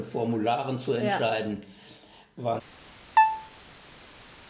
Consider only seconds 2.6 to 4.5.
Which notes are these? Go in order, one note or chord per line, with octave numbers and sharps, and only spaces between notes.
A5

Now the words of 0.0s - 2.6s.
Formularen zu entscheiden, ja. war